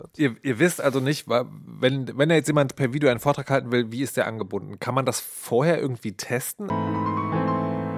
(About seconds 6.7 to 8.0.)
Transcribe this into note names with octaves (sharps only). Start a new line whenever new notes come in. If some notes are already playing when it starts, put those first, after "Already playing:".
Already playing: G#2 E3 A3 C4 A#5 B5
G#2
B5
C6
C#6
E3 A3 C4
C6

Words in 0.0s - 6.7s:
wird. Ihr, ihr wisst also nicht, wenn, wenn da jetzt jemand per Video einen Vortrag halten will, wie ist der angebunden? Kann man das vorher irgendwie testen?